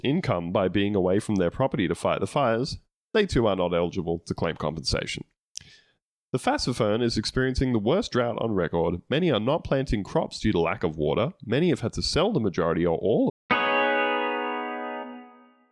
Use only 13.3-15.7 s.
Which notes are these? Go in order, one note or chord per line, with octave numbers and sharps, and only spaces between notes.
B3 D#4 G#4 B4 C#5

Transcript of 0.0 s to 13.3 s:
income by being away from their property to fight the fires, they too are not eligible to claim compensation. The Fassifern is experiencing the worst drought on record. Many are not planting crops due to lack of water. Many have had to sell the majority or all